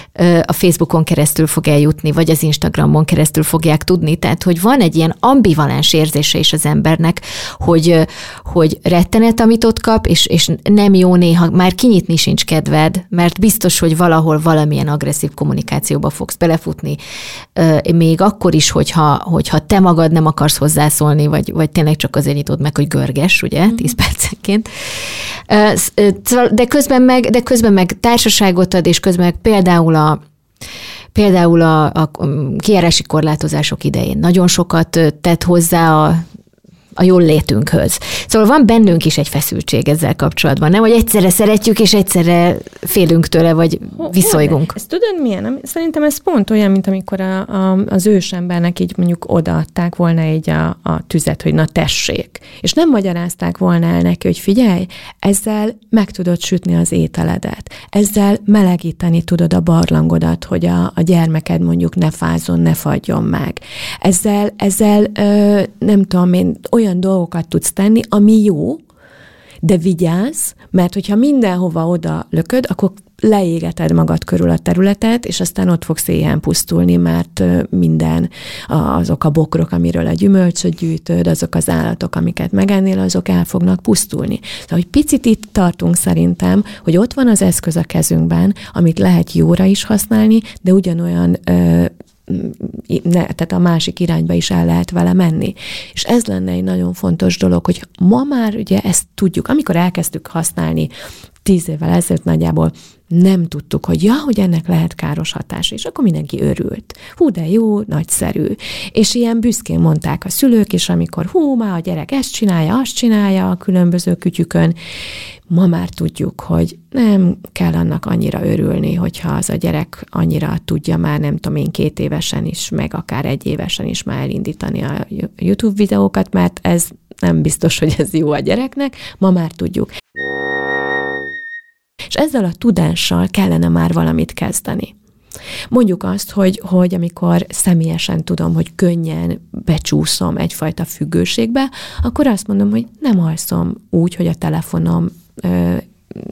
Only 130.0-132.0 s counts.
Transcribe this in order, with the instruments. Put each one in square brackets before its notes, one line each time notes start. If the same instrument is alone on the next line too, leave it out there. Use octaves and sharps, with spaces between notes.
[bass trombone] C#2 [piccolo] A#6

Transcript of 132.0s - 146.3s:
És ezzel a tudással kellene már valamit kezdeni. Mondjuk azt, hogy, hogy amikor személyesen tudom, hogy könnyen becsúszom egyfajta függőségbe, akkor azt mondom, hogy nem alszom úgy, hogy a telefonom ö,